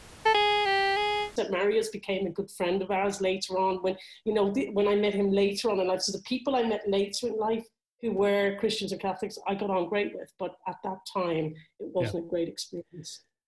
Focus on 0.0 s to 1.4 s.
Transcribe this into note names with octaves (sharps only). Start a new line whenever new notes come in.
A4
G#4
G4
G#4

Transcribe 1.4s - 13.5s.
that marius became a good friend of ours later on when you know the, when i met him later on in life so the people i met later in life who were christians or catholics i got on great with but at that time it wasn't yeah. a great experience